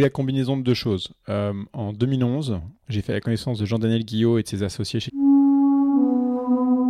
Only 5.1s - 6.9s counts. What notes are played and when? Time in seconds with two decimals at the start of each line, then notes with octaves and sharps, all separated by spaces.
5.13 C#4
5.94 B3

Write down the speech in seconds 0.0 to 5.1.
a eu la combinaison de deux choses. Euh, en 2011, j'ai fait la connaissance de Jean-Daniel Guillot et de ses associés chez